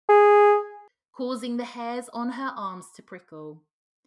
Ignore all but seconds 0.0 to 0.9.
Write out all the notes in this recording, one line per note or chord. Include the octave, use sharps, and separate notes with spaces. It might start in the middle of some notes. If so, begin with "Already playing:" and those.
G#4